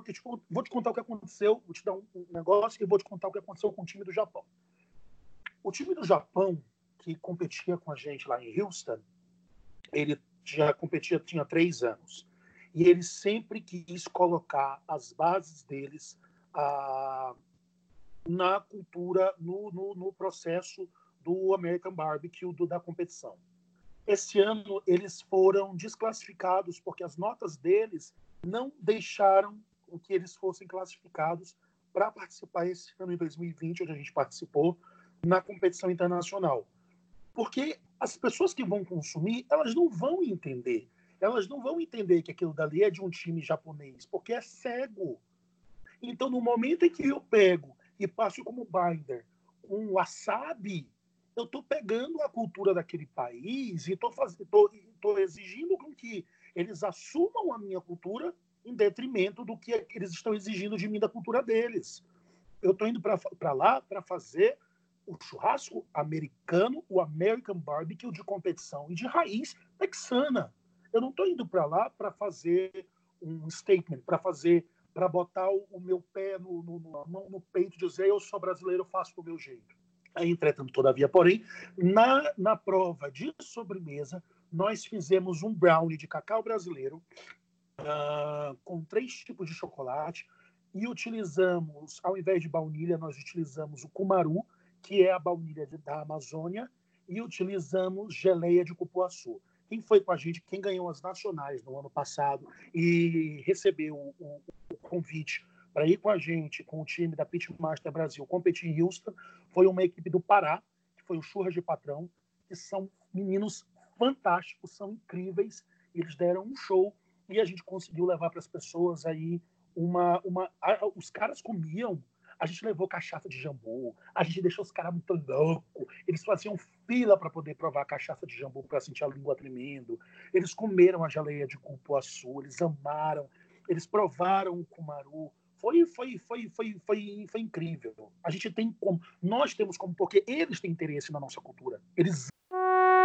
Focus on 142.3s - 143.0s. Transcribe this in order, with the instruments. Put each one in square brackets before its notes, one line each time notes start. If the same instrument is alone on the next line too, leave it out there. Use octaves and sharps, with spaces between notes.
[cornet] F#4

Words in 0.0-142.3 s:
te, vou te contar o que aconteceu, vou te dar um, negócio e vou te contar o que aconteceu com o time do Japão. O time do Japão, que competia com a gente lá em Houston, ele já competia, tinha três anos. E ele sempre quis colocar as bases deles ah, na cultura, no, no, no, processo do American Barbecue, do, da competição. Esse ano eles foram desclassificados porque as notas deles não deixaram que eles fossem classificados para participar esse ano em 2020, onde a gente participou, na competição internacional. Porque as pessoas que vão consumir, elas não vão entender. Elas não vão entender que aquilo dali é de um time japonês, porque é cego. Então, no momento em que eu pego e passo como binder um wasabi, eu estou pegando a cultura daquele país e estou exigindo com que eles assumam a minha cultura em detrimento do que eles estão exigindo de mim da cultura deles. Eu estou indo para lá para fazer o churrasco americano, o American Barbecue de competição e de raiz texana. Eu não estou indo para lá para fazer um statement, para fazer, para botar o, meu pé no, no, no, no peito dizer eu sou brasileiro, eu faço do meu jeito. Entretanto, todavia, porém, na, na prova de sobremesa, nós fizemos um brownie de cacau brasileiro uh, com três tipos de chocolate e utilizamos, ao invés de baunilha, nós utilizamos o cumaru, que é a baunilha da Amazônia, e utilizamos geleia de cupuaçu. Quem foi com a gente, quem ganhou as nacionais no ano passado e recebeu o, o, convite para ir com a gente, com o time da Pitmaster Brasil, competir em Houston, foi uma equipe do Pará, que foi o Churras de Patrão, que são meninos fantásticos, são incríveis, eles deram um show e a gente conseguiu levar para as pessoas aí uma, uma. Os caras comiam. A gente levou cachaça de jambu, a gente deixou os caras muito loucos. Eles faziam fila para poder provar a cachaça de jambu para sentir a língua tremendo. Eles comeram a geleia de cupuaçu, eles amaram, eles provaram o cumaru, foi, foi, foi, foi, foi, foi incrível. A gente tem como, nós temos como, porque eles têm interesse na nossa cultura. Eles